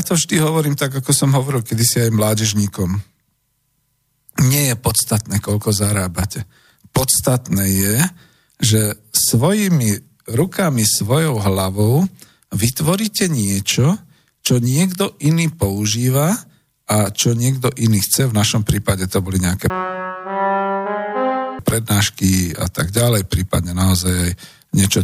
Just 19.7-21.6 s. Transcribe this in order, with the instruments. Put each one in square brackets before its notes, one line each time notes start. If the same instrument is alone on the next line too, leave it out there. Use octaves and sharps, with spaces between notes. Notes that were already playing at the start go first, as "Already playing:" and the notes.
Already playing: [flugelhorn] F#3
G3
G#3
C4